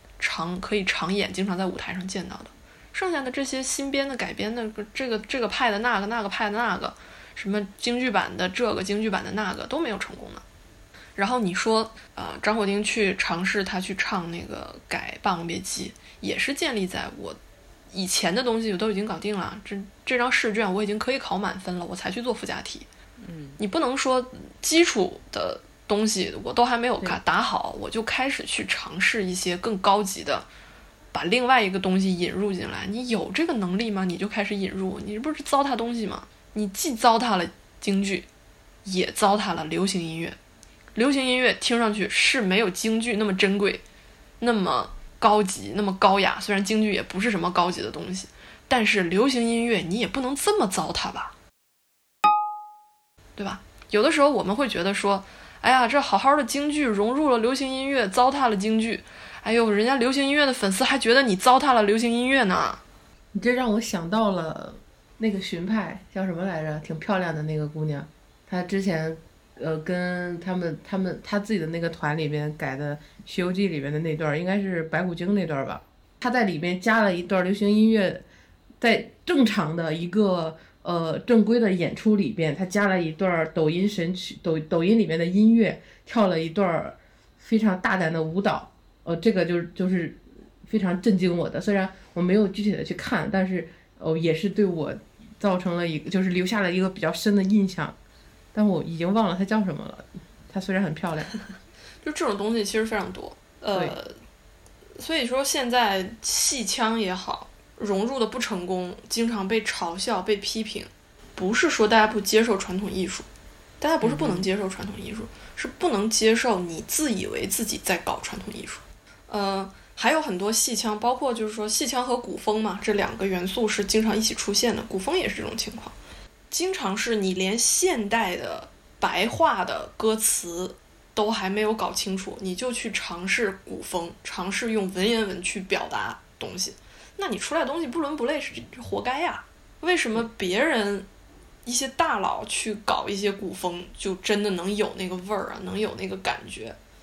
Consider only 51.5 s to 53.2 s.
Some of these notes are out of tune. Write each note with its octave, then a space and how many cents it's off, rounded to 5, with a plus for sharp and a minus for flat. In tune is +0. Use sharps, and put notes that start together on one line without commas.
G#5 +20 D#6 +0